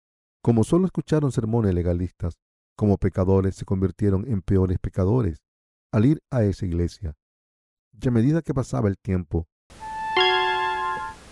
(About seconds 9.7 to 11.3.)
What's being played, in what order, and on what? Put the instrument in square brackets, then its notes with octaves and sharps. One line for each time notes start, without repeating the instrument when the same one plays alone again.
[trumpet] A5
[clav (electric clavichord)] F#4 [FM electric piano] C6 F6 G#6